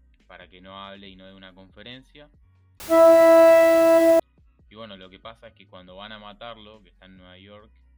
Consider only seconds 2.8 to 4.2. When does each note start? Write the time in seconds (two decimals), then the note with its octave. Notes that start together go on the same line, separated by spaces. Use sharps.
2.91 E4 E5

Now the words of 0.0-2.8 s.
para que no hable y no dé una conferencia.